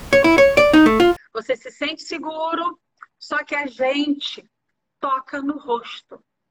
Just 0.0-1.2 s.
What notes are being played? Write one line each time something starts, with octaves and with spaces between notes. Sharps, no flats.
C#5
E4
C#5
D5
D#4
A3
F4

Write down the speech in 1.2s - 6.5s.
você se sente seguro, só que a gente toca no rosto.